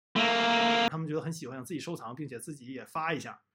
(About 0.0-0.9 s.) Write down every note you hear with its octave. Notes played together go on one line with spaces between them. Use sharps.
A3 A#3